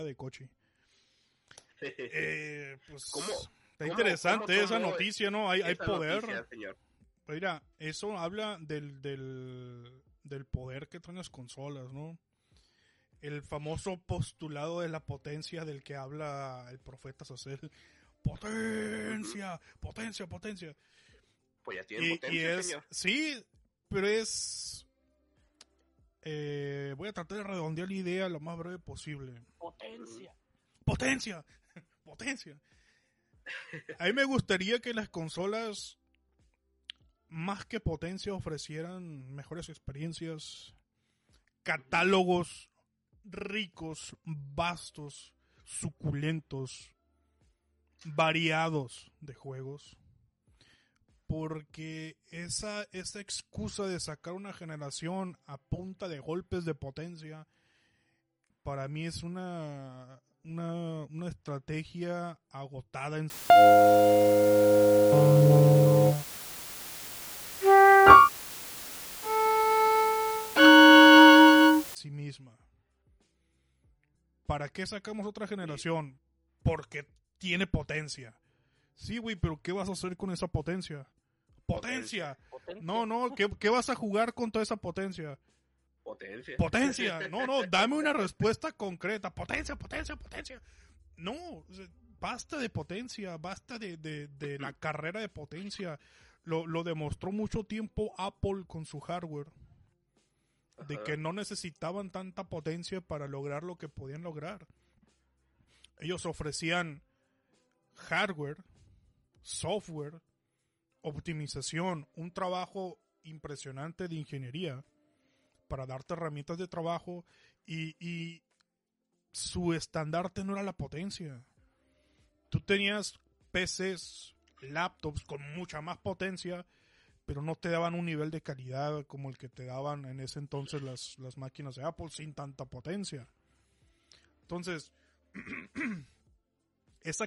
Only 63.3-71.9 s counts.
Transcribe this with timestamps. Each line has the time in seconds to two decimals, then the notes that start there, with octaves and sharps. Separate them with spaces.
63.50 G#2 F5
65.12 D3
67.62 G4
68.06 C#6 D6 F6
69.26 A4
70.57 D#4 C#5 F#6